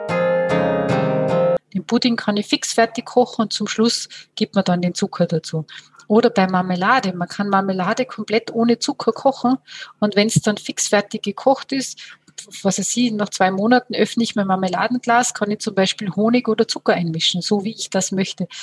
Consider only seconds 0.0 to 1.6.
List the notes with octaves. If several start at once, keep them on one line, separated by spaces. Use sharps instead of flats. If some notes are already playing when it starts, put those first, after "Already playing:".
Already playing: G#3 A#3 A#4
F3 C4 F4 G#4
F2 C#3 G#3 D#4
C3 D#3 G3 C4 G4
C3 F3 C4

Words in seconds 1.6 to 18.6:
Den Pudding kann ich fix fertig kochen und zum Schluss gibt man dann den Zucker dazu. Oder bei Marmelade. Man kann Marmelade komplett ohne Zucker kochen und wenn es dann fix fertig gekocht ist, was weiß ich, nach zwei Monaten öffne ich mein Marmeladenglas, kann ich zum Beispiel Honig oder Zucker einmischen, so wie ich das möchte.